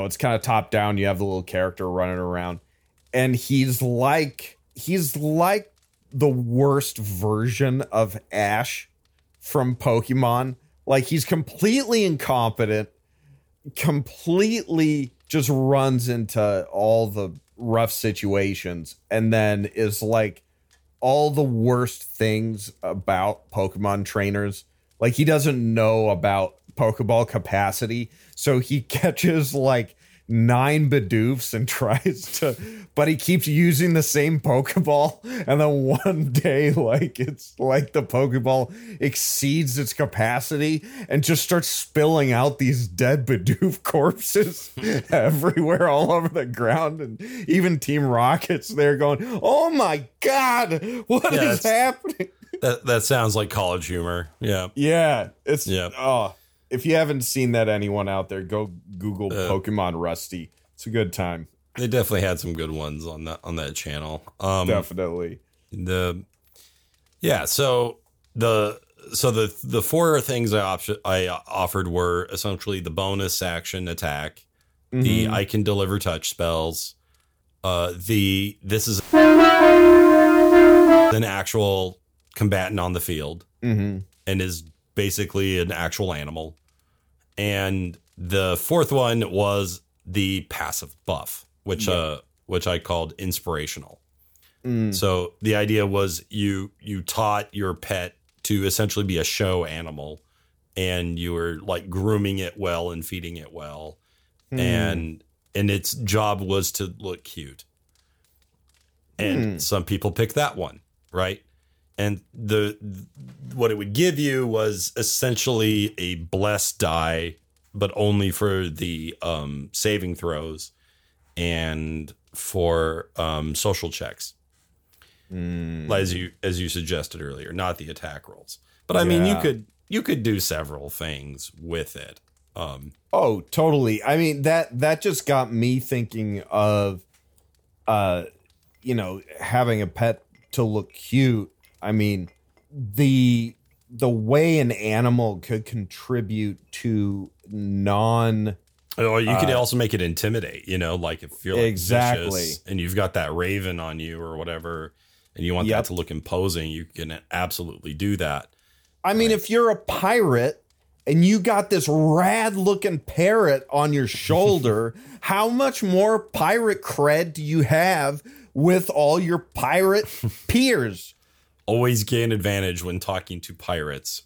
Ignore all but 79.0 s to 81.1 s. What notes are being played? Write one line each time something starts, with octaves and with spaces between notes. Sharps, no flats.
D#4 F4
E4 F#4
D#4 F4
D#4 F4
D4 E4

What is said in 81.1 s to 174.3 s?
an actual combatant on the field and is basically an actual animal. And the fourth one was the passive buff, which uh which I called inspirational. Mm. So the idea was you you taught your pet to essentially be a show animal and you were like grooming it well and feeding it well hmm. and and its job was to look cute. And hmm. some people pick that one, right? And the what it would give you was essentially a blessed die, but only for the um, saving throws and for um, social checks, as you as you suggested earlier, not the attack rolls. But I mean, you could you could do several things with it. Um, Oh, totally. I mean that that just got me thinking of uh you know, having a pet to look cute. I mean, the the way an animal could contribute to non Oh, you could also make it intimidate, you know, like if you're like Uh, Exactly. vicious and you've got that raven on you or whatever, and you want Yep. that to look imposing, you can absolutely do that. I mean, if you're a pirate and you got this rad looking parrot on your shoulder, how much more pirate cred do you have with all your pirate peers? Always gain advantage when talking to pirates,